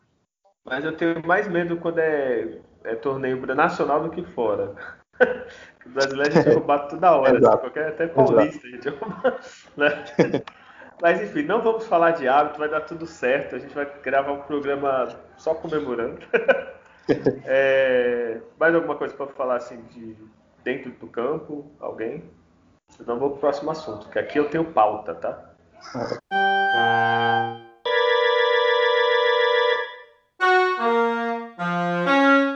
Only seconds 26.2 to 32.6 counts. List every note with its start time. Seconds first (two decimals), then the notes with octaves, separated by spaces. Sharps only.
26.32 G3 G5
26.74 A#2
27.19 G5
27.85 A#4 B4 D5 B5 G#6 A6
30.41 F#4
30.79 A#3
31.59 F3
32.06 C#4